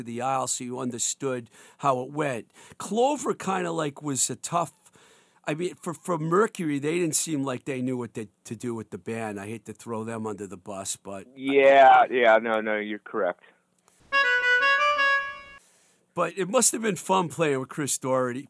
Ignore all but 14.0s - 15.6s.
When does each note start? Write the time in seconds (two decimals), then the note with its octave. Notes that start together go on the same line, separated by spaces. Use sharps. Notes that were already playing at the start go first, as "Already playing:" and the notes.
14.13 C#5
14.24 B4
14.42 B4
14.61 C#5
14.79 D5
14.98 C#5